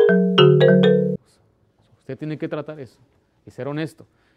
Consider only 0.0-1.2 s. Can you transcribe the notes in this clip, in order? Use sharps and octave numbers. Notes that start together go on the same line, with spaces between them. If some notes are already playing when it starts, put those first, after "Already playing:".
Already playing: G#4 A#4
F#3
D3 F#4 G#4
A#4 C5
F#3
A4 B4